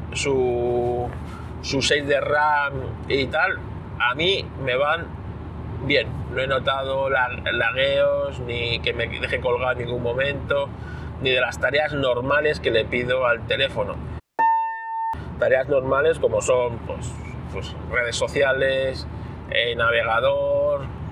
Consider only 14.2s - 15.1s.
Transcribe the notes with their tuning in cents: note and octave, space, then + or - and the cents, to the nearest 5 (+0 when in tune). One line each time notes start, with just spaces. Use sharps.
A5 +40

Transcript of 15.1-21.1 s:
Tareas normales como son pues, pues redes sociales, eh, navegador